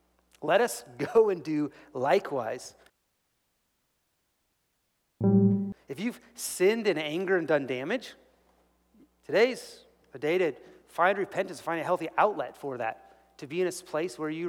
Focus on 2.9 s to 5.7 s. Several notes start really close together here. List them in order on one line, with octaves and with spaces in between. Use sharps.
A2 G3 F#3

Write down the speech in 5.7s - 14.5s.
If you've sinned in anger and done damage, today's a day to Find repentance, find a healthy outlet for that, to be in a place where you